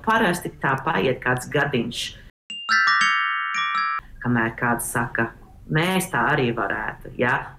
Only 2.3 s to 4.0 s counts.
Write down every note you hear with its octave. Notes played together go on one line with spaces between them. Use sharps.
F7
E6 F6 G6 A6 B6
D6 F#6 A#6
E6 G#6 C#7 F7 G7
D6 A#6 D7
E6 G#6